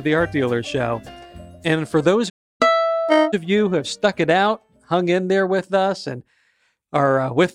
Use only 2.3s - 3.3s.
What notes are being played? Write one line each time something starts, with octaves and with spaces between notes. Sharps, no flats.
E5
D#4